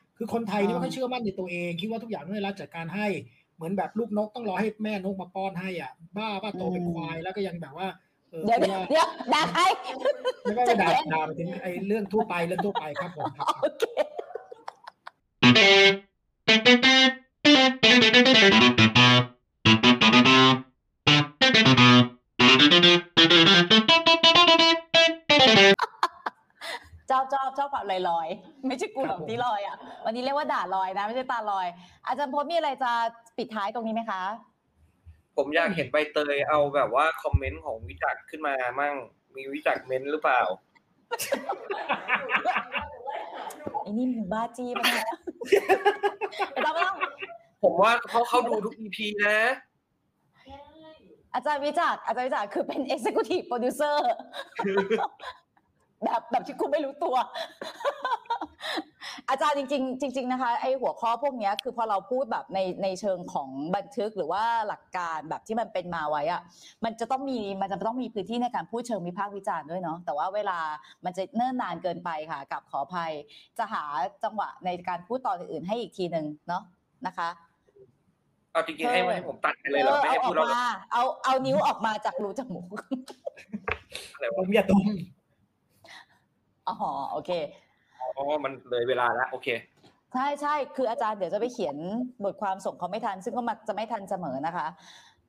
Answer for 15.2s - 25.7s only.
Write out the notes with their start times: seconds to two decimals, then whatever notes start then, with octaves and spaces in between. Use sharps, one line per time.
15.43 B2
15.55 A3
15.61 G3
16.49 A3
16.67 B3
16.84 C4
17.46 D4
17.55 C4
17.84 A3
17.90 B3
18.02 A3
18.14 B3
18.26 C4
18.35 A3
18.42 G3
18.52 A2
18.61 B2
18.78 A2
18.96 B2
19.66 A2
19.84 B2
20.02 A2
20.13 B2
20.26 C3
21.07 D3
21.42 C4
21.54 A3
21.66 C3
21.78 B2
22.40 B2
22.48 C3
22.60 D3
22.72 F3
22.83 F3
23.18 E3
23.31 F3
23.37 E3
23.47 G3
23.54 F3
23.71 A3
23.89 E4
24.07 E4
24.24 E4
24.36 F4
24.48 E4
24.60 E4
24.95 E4
25.30 D4
25.39 C4
25.47 A3
25.56 G3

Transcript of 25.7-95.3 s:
ชอบชอบชอบแบบลอยๆไม่ใช่กูคแบรับบผมที่ลอยอะวันนี้เรียกว่าด่าลอยนะ ไม่ใช่ตาลอยอาจารย์พจน์มีอะไรจะปิดท้ายตรงนี้ไหมคะผมอยากเห็นใบเตยเอาแบบว่าคอมเมนต์ของวิจักรขึ้นมามั่งมีวิจักรเมนต์หรือเปล่าไอ้นี่มึงบ้าจี้ปะเนี่ยไม่ต้องไม่ต้อง ผมว่าเขาเขาดูทุก EP นะ อาจารย์วิจักรอาจารย์วิจักรคือเป็น executive producer แบบแบบที่คุณไม่รู้ตัวอาจารย์จริง ๆ จริง ๆ นะคะไอหัวข้อพวกเนี้ยคือพอเราพูดแบบในในเชิงของบันทึกหรือว่าหลักการแบบที่มันเป็นมาไว้อะมันจะต้องมีมันจะต้องมีพื้นที่ในการพูดเชิงวิพากษ์วิจารณ์ด้วยเนาะแต่ว่าเวลามันจะเนิ่นนานเกินไปค่ะกับขออภัยจะหาจังหวะในการพูดตอนอื่นๆให้อีกทีหนึ่งเนาะนะคะเอาจริงๆให้ให้ผมตัดไปเลยเหรอไม่ให้เอาอพูอดกแล้วเหรอมาเอาเอานิ้วออกมาจากรูจมูกอะไรผวะมอย่าดมอ๋อโอเคอ๋อมันเลยเวลาแล้วโอเคใช่ใช่คืออาจารย์เดี๋ยวจะไปเขียนบทความส่งเขาไม่ทัน ซึ่งก็มักจะไม่ทันเสมอนะคะ